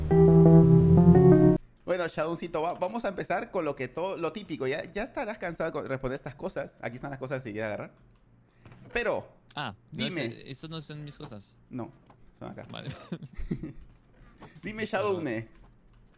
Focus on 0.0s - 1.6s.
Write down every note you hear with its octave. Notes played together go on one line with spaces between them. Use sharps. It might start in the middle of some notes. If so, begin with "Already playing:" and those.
Already playing: D#2
E3 G4
E3
E3
C3
F2
F3
C#3 F#4
D#4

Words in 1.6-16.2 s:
Bueno, Shadowcito, va- vamos a empezar con lo que todo, lo típico. Ya, ya estarás cansado de responder estas cosas. Aquí están las cosas si quieres agarrar. Pero, Ah, no Dime. sé, eso no son mis cosas. no, son acá. Vale. Dime, Shadowne,